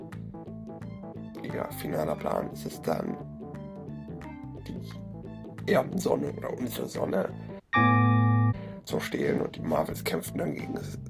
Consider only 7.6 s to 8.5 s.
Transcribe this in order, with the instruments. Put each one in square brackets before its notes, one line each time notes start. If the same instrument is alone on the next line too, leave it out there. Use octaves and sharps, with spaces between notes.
[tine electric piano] A2 B3 G#5 D6 A#6